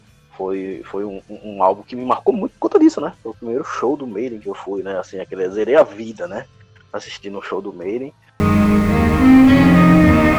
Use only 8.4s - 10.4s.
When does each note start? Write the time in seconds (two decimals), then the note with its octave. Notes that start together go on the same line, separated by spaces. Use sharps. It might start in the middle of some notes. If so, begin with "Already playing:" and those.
Already playing: F#2 D#3 G#3
8.88 D#2 D#3 A#3
9.16 C4
9.45 F2 C3 D#3 C#4
9.73 D#4
10.02 D#2 D#3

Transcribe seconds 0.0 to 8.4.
foi, foi um, um, álbum que me marcou muito por conta disso, né? Foi o primeiro show do Maiden que eu fui, né? Assim, aquele zerei a vida, né? assistindo o show do Maiden.